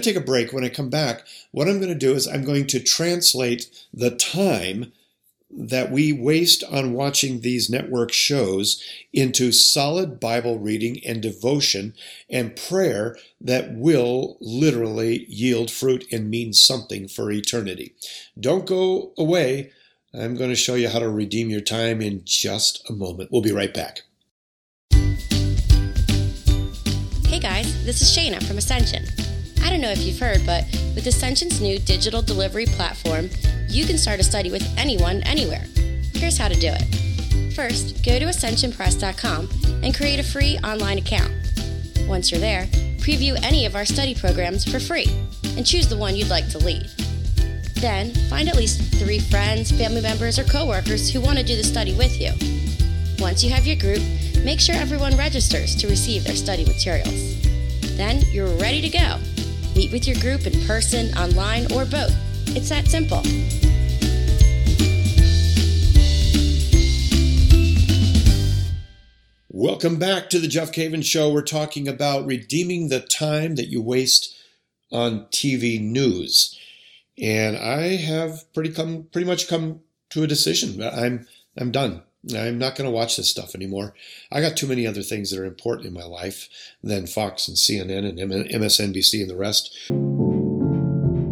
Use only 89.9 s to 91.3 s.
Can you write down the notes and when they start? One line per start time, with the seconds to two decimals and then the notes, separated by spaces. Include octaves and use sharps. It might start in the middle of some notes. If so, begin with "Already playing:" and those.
Already playing: C#3 F3 G#3 C4 F4
90.19 G2 D#3 F#3 A3 C4
90.60 F2 C#3 E3 A3 C#4
91.03 F1 E2 C3 F3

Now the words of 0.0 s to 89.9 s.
take a break. When I come back, what I'm going to do is I'm going to translate the time that we waste on watching these network shows into solid Bible reading and devotion and prayer that will literally yield fruit and mean something for eternity. Don't go away. I'm going to show you how to redeem your time in just a moment. We'll be right back. Hey guys, this is Shayna from Ascension. I don't know if you've heard, but with Ascension's new digital delivery platform, you can start a study with anyone, anywhere. Here's how to do it. First, go to ascensionpress.com and create a free online account. Once you're there, preview any of our study programs for free and choose the one you'd like to lead. Then, find at least three friends, family members, or coworkers who want to do the study with you. Once you have your group, make sure everyone registers to receive their study materials. Then you're ready to go. Meet with your group in person, online, or both. It's that simple. Welcome back to the Jeff Cavins Show. We're talking about redeeming the time that you waste on TV news. And I have pretty come pretty much come to a decision. I'm I'm done. I'm not going to watch this stuff anymore. I got too many other things that are important in my life than Fox and CNN and MSNBC and the rest.